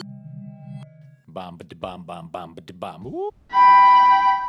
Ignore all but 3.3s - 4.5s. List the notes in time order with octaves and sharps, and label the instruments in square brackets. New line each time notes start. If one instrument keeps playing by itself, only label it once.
[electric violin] G5 B5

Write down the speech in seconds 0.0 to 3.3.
бам бам бам бам бам